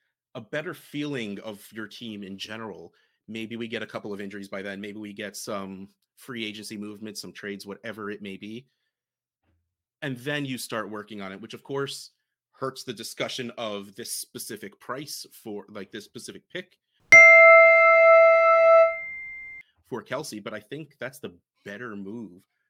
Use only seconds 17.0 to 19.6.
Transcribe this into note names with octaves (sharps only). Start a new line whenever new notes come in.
E5 C7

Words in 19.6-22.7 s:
for Kelce But I think that's the better move.